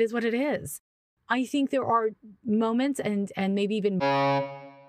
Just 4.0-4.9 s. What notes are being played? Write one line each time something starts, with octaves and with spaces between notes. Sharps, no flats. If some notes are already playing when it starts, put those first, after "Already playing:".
Already playing: C#3 C#5